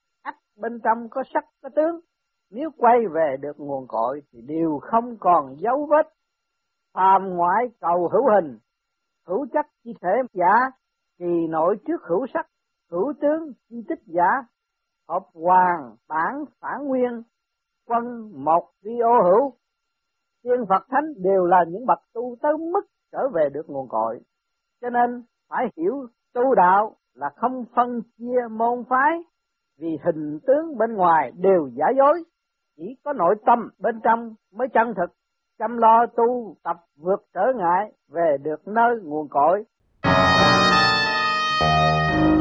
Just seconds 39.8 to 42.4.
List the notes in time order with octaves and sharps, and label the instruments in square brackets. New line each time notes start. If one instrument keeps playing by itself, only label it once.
[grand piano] F1 [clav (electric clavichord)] F#2 C3 C#4 [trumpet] D#5
[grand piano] B1 D5 G5 [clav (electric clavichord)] D3 A#3
[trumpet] A5 [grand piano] D#6
[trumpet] D#5
[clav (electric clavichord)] D#2
[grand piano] G#1 D#3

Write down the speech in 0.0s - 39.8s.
ách, bên trong có sắc, có tướng. Nếu quay về được nguồn cội thì đều không còn dấu vết. Phàm ngoại cầu hữu hình hữu chất chi thể giả kỳ nội trước hữu sắc, hữu tướng chi tích giả, hợp hoàng bản phản nguyên, quân một vi ô hữu. Tiên phật thánh đều là những bậc tu tới mức trở về được nguồn cội. Cho nên phải hiểu tu đạo là không phân chia môn phái, vì hình tướng bên ngoài đều giả dối, chỉ có nội tâm bên trong mới chân thực chăm lo tu tập vượt trở ngại về được nơi nguồn cội.